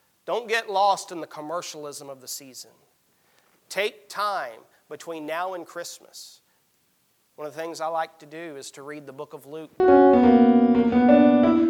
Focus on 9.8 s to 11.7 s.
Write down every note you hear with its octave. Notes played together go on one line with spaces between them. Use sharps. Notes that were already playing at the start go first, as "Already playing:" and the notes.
Already playing: F#4
C#4
B3
A#3
A#3
B3
D4
E4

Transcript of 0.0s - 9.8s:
Don't get lost in the commercialism of the season. Take time between now and Christmas. One of the things I like to do is to read the book of Luke